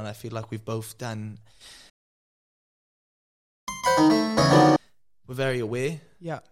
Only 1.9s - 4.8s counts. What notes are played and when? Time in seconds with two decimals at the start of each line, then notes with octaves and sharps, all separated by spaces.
3.68 C6
3.84 C5 F#5 B5 C6
3.97 D#3 D#4
4.10 A3 E5
4.37 E2 C#3 E3 C#5 D#5
4.50 D3 D#3 F3 F#3 B3 D4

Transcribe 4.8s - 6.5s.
We're very aware, Yeah.